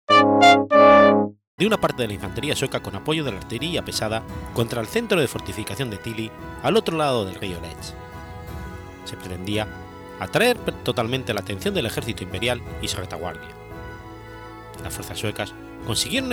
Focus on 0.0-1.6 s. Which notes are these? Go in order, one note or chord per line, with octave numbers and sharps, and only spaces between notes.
G#2 G#3 C#4 D5
F5
G#2 G#3 C#4 D5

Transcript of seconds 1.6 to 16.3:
de una parte de la infantería sueca con apoyo de la artillería pesada contra el centro de fortificación de Tilly al otro lado del río Lech. Se pretendía atraer totalmente la atención del ejército imperial y su retaguardia. Las fuerzas suecas consiguieron